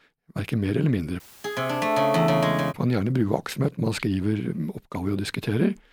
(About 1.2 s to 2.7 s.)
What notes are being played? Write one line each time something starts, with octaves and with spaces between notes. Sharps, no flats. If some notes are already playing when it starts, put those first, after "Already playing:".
G#4
C3
D4
A3
C#3
E2
C#3
G#3
C#3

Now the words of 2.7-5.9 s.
Man kan gjerne bruke aktsomhet man skriver oppgaver og diskuterer,